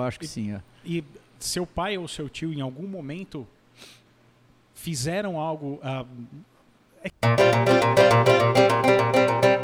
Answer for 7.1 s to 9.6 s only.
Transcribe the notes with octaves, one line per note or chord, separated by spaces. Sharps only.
A#2
G3 C4 F4
A#2
G3 C4 F4
A#2
G3 C4 F4
A#2
G3 C4 F4
A#2
G3 C4
A#2
G3 C4
A#2
G3 C4
A#2
G3 C4